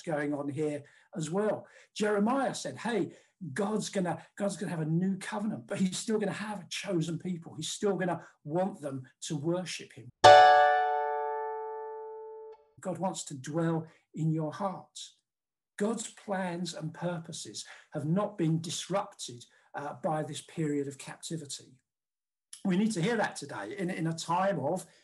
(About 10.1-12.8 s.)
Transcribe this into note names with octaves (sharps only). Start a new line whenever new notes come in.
A4 D5 F#5 G#5 A5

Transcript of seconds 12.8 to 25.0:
God wants to dwell in your heart. God's plans and purposes have not been disrupted uh, by this period of captivity. We need to hear that today in, in a time of